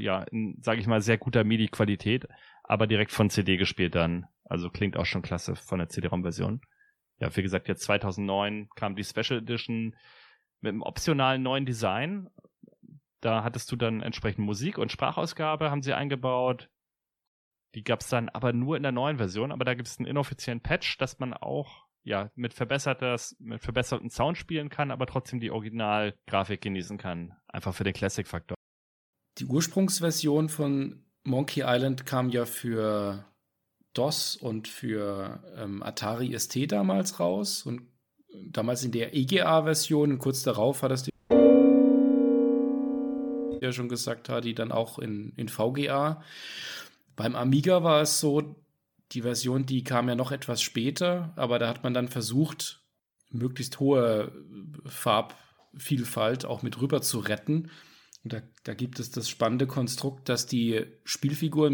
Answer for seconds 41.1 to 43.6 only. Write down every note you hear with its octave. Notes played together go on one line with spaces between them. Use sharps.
B3 C#4 A#4 D5